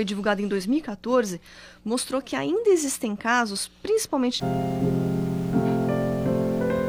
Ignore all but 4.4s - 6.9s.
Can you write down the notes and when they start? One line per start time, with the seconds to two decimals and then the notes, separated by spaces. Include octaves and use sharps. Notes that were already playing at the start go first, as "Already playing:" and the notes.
Already playing: C3 F3 G#3 F5
4.81 C3 F3 G#3
5.53 C3 F3 A3 F5
5.89 D5
6.25 C3 F3 A3 C5
6.61 B4
6.70 C5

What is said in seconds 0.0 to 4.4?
divulgada em 2014, mostrou que ainda existem casos, principalmente